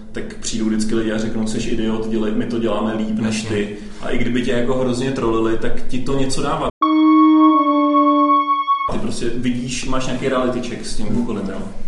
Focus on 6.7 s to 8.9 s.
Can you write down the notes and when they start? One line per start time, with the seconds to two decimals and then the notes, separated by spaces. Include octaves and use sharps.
6.82 D#4 C#6
7.54 D4